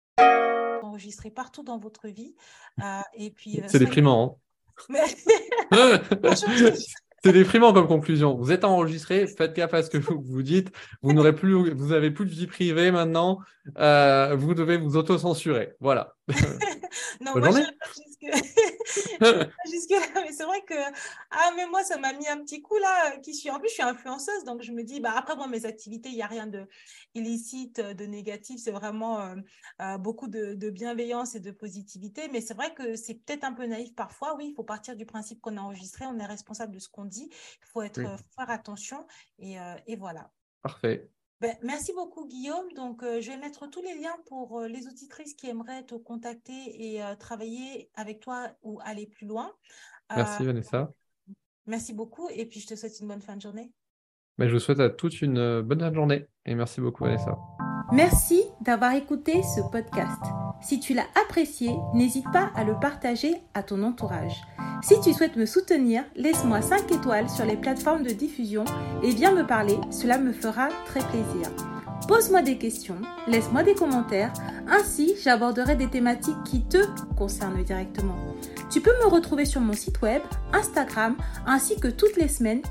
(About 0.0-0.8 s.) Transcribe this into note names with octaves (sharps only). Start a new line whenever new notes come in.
A#3 C#4 F#4 D#5 F#5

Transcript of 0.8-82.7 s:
enregistré partout dans votre vie. Euh, et puis, euh, C'est déprimant. Hein. C'est déprimant comme conclusion. Vous êtes enregistré, faites gaffe à ce que vous, vous dites. Vous n'aurez plus, vous avez plus de vie privée maintenant. Vous devez vous auto-censurer. Voilà. non, Bonne moi, jusque... jusque-là, mais c'est vrai que ah mais moi ça m'a mis un petit coup là qui suis en plus je suis influenceuse donc je me dis bah après moi mes activités il n'y a rien de illicite de négatif c'est vraiment euh, euh, beaucoup de, de bienveillance et de positivité mais c'est vrai que c'est peut-être un peu naïf parfois oui il faut partir du principe qu'on est enregistré on est responsable de ce qu'on dit il faut être Oui. euh, faire attention et, euh, et voilà Parfait. Ben, merci beaucoup Guillaume. Donc, euh, je vais mettre tous les liens pour euh, les auditrices qui aimeraient te contacter et euh, travailler avec toi ou aller plus loin. Euh, Merci Vanessa. merci beaucoup et puis je te souhaite une bonne fin de journée. Mais je vous souhaite à tous une bonne fin de journée et merci beaucoup Vanessa. Merci d'avoir écouté ce podcast. Si tu l'as apprécié, n'hésite pas à le partager à ton entourage. Si tu souhaites me soutenir, laisse-moi 5 étoiles sur les plateformes de diffusion et viens me parler, cela me fera très plaisir. Pose-moi des questions, laisse-moi des commentaires, ainsi j'aborderai des thématiques qui te concernent directement. Tu peux me retrouver sur mon site web, Instagram, ainsi que toutes les semaines